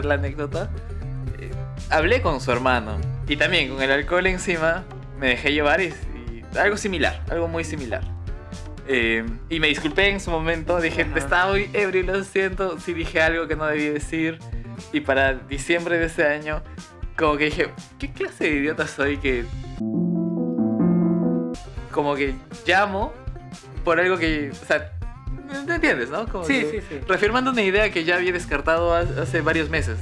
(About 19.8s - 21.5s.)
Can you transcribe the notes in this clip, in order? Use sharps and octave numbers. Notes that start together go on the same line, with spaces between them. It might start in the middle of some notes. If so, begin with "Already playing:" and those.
Already playing: A2
F3
E4
B3
A2
F3
E4
B3